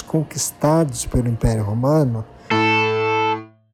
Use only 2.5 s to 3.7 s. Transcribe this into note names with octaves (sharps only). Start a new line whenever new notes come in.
A2 A4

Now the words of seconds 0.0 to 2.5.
conquistados pelo Império Romano,